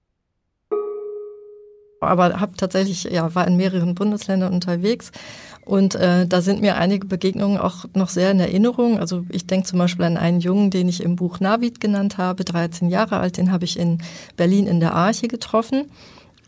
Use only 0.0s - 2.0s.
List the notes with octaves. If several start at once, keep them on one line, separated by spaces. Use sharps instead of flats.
G#4 A4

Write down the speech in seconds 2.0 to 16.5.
aber habe tatsächlich, ja, war in mehreren Bundesländern unterwegs und äh, da sind mir einige Begegnungen auch noch sehr in Erinnerung. Also ich denke zum Beispiel an einen Jungen, den ich im Buch Navid genannt habe, 13 Jahre alt, den habe ich in Berlin in der Arche getroffen.